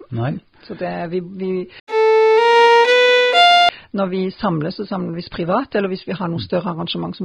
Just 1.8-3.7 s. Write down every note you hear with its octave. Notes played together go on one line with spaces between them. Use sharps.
A4
A#4
B4
F5